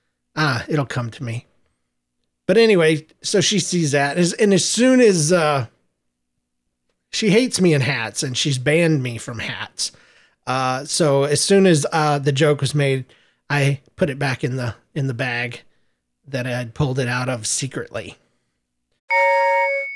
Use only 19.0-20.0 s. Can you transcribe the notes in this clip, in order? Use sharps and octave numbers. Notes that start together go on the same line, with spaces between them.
C#5 A#5 C#7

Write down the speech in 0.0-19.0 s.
ah, it'll come to me. But anyway, so she sees that, and as soon as uh, she hates me in hats and she's banned me from hats. Uh, so as soon as uh, the joke was made, I put it back in the in the bag that I had pulled it out of secretly.